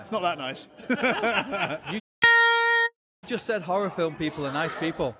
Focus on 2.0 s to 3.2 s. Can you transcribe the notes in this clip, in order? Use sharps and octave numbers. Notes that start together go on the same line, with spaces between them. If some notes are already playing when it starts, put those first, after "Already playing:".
A#4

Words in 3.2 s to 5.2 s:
just said horror film people are nice people.